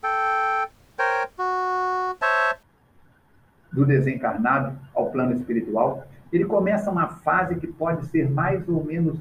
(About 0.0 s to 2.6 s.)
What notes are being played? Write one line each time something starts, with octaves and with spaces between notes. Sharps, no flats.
A4 G5
A#4 C5 C#5 G5
F#4
C5 C#5 E5 A5